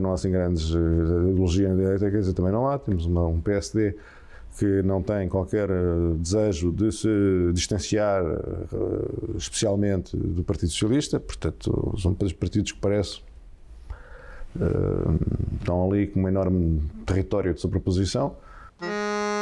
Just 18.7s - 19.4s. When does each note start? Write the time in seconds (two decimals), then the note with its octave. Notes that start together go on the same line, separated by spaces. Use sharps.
18.82 F3 G#3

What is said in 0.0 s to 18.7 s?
não há assim grandes uh, ideologia na direita, quer dizer, também não há. Temos uma, um PSD que não tem qualquer eh, desejo de se distanciar eh, especialmente do Partido Socialista, portanto, são dois partidos que parece uh, estão ali com um enorme território de sobreposição